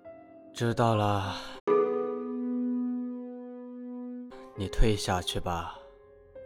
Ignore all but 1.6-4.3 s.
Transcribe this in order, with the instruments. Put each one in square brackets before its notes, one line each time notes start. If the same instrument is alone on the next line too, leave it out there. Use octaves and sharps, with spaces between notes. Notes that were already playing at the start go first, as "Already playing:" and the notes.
[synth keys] B3 [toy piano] G#4 A4